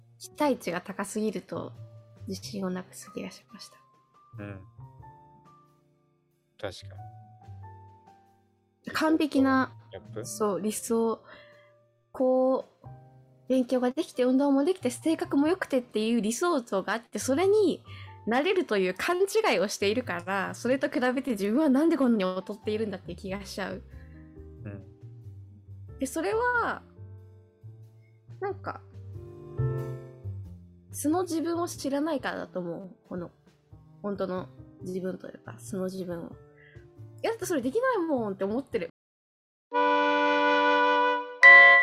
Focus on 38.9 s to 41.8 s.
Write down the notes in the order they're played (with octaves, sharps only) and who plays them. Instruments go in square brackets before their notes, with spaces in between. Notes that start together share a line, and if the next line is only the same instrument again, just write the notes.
[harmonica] D4 B4
[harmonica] C#5 F5 C6 [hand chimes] B6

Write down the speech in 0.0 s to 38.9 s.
期待値が高すぎると自信をなくす気がしました。うん確か完璧なそう、理想。こう、勉強ができて、運動もできて、性格も良くてっていう理想像があって、それになれるという勘違いをしているから、それと比べて自分はなんでこんなに劣っているんだって気がしちゃう。うんで、それは、なんか、素の自分を知らないからだと思う。この、本当の自分というか、素の自分を。いや、だってそれできないもんって思ってる。